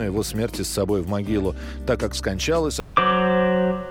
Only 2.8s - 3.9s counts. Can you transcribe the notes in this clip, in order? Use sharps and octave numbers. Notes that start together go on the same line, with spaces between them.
F#3 C5 D6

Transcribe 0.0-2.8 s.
его смерти с собой в могилу, так как скончалась